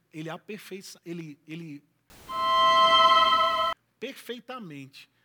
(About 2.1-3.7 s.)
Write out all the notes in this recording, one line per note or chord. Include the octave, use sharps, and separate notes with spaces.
E5 C6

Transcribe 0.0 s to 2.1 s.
ele, aperfeiça, ele, ele